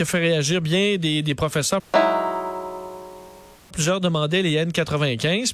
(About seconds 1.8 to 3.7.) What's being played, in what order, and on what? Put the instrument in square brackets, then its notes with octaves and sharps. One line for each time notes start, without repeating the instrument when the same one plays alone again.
[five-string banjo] F#3 G#3 D#4 E4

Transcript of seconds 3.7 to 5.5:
Plusieurs demandaient les N95.